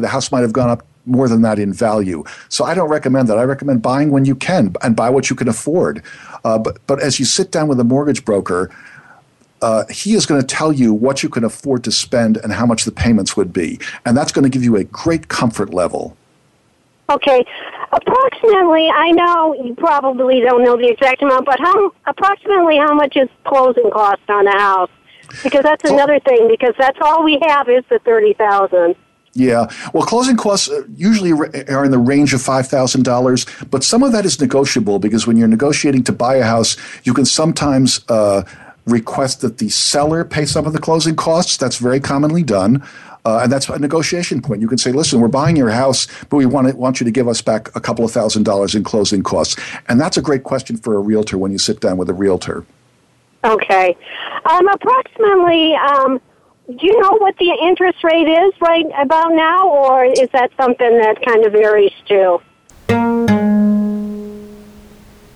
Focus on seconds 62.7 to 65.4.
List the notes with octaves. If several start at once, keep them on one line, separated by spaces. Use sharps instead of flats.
A#3
G#3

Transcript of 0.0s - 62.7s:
The house might have gone up more than that in value. So I don't recommend that. I recommend buying when you can and buy what you can afford. Uh, but but as you sit down with a mortgage broker, uh, he is going to tell you what you can afford to spend and how much the payments would be, and that's going to give you a great comfort level. Okay. Approximately, I know you probably don't know the exact amount, but how approximately how much is closing cost on a house? Because that's another thing. Because that's all we have is the thirty thousand. Yeah. Well, closing costs uh, usually are in the range of $5,000, but some of that is negotiable because when you're negotiating to buy a house, you can sometimes uh, request that the seller pay some of the closing costs. That's very commonly done. Uh, and that's a negotiation point. You can say, listen, we're buying your house, but we want, it, want you to give us back a couple of thousand dollars in closing costs. And that's a great question for a realtor when you sit down with a realtor. Okay. Um, approximately, um, do you know what the interest rate is right about now, or is that something that kind of varies too?